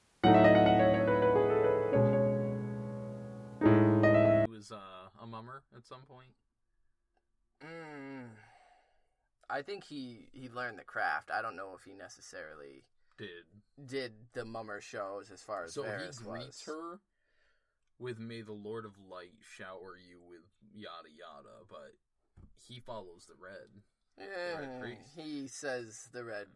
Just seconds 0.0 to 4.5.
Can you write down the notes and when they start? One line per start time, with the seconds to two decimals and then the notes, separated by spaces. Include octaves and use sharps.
0.23 A2 F#3 A3 D#4 F#5
0.34 E5
0.44 D#5
0.55 F#5
0.66 F#5
0.79 C#5
0.94 C#5
1.07 B4
1.22 B4
1.35 G#4
1.50 A4
1.64 B4
1.92 B2 G#3 C#4 C#5
2.13 C#5
3.61 A2 G#3 D#4
4.03 D#5
4.14 E5
4.25 E5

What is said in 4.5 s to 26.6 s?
was uh, a mummer at some point? Mm, I think he he learned the craft. I don't know if he necessarily Did did the mummer shows as far as so Varys he greets was. her with "May the Lord of Light shower you with yada yada," but he follows the red. Red Eh, Priest. He says the Red